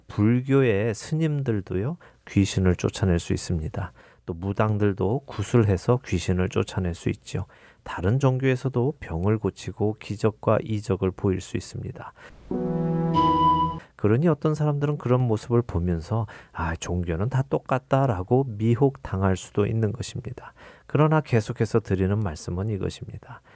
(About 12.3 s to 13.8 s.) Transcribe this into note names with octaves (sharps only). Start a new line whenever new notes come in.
E3 F#3 B3
E2 D#3 B5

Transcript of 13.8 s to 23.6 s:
그러니 어떤 사람들은 그런 모습을 보면서 아, 종교는 다 똑같다라고 미혹 당할 수도 있는 것입니다. 그러나 계속해서 드리는 말씀은 이것입니다.